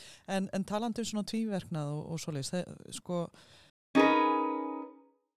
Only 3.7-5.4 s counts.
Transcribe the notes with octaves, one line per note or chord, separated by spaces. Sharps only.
C#4 D#4 G#4 A#4 B4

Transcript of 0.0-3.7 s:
En, en talandi um svona tvíverknað og, og svoleiðis, það, sko